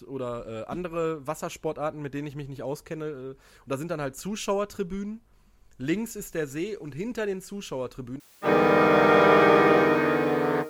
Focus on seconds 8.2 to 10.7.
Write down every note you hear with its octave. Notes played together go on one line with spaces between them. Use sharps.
E2 G#2 D3 E3 G3 D#4 A#4